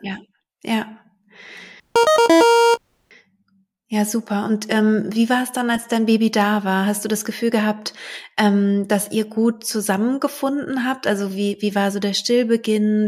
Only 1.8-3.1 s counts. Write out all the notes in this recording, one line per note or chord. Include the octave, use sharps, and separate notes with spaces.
A#4
D#5
A#4
E4
A#4